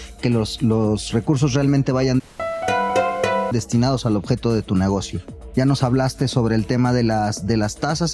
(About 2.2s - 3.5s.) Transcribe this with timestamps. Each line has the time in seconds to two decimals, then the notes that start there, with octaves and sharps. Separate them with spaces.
2.40 E5
2.62 F#5
2.68 B4 F5
2.89 F#5
2.96 C5 F5
3.23 B4 E5